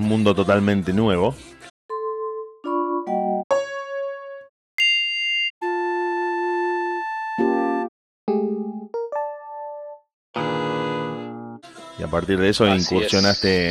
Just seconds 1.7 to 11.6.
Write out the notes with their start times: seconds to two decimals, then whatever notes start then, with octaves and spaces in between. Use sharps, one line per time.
1.90 A4 C6
2.64 D4 F4 D5 B5 C#6
3.07 G3 A#3 F#4 D#5 F#5 G5
3.51 C#5
4.78 C7 F7
5.62 F4 A5
7.38 A#3 C#4 F4 G4
8.28 G#3 A3 G4 G#4
8.94 A#4
9.12 D5 A5
10.36 G1 A#2 D#3 D4 G#4 B4 D#6